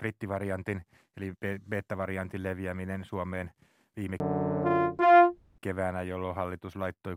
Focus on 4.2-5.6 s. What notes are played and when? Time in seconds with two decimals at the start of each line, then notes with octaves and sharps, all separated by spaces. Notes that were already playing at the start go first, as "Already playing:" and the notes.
Already playing: F#2 D3 F#3
4.64 F4
4.99 F4